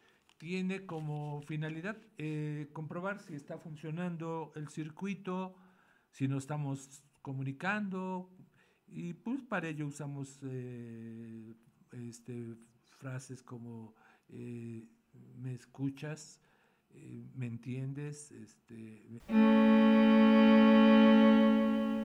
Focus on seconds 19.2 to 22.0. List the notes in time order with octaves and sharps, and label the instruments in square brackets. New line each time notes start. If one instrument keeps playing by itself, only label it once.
[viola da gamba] A3 C#4